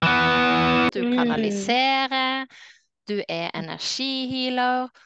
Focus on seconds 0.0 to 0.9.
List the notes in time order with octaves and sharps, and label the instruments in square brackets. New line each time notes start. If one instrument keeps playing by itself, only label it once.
[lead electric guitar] E3 B3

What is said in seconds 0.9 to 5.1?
Du Mm. kanaliserer, du er energihealer,